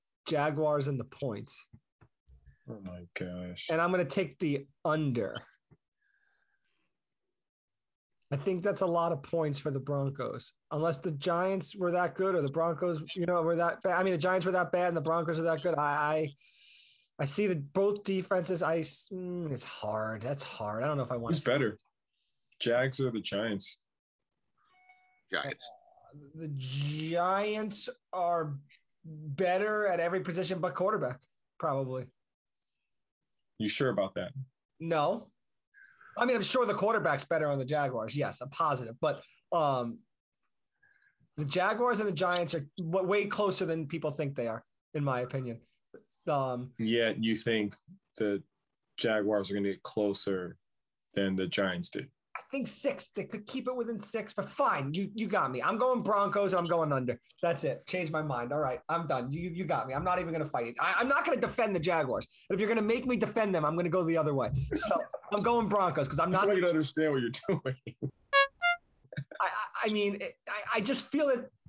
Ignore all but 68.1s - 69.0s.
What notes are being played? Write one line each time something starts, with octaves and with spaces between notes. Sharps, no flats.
C#5
F5